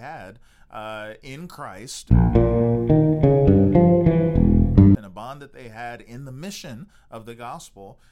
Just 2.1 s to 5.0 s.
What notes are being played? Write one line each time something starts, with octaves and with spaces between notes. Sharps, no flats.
A#1
A#2
D#3
C#3
G2
F3
E3
E1
G2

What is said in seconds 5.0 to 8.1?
and a bond that they had in the mission of the gospel